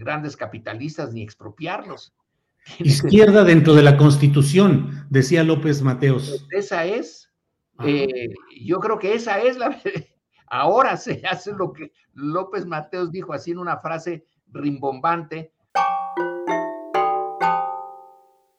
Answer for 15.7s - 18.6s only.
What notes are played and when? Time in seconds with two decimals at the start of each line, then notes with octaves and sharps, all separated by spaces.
15.75 C#5 G5 G#5 A#5 C#6 D6
16.17 F4 C5
16.47 D#4 G4 E5
16.94 F#4 A4 D5 G5 B5 C6
17.41 G4 C5 G5 A5 B5 D#6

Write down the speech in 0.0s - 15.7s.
grandes capitalistas ni expropiarlos. Izquierda dentro de la Constitución, decía López Mateos. Pues esa es, eh, yo creo que esa es la... Ahora se hace lo que López Mateos dijo así en una frase rimbombante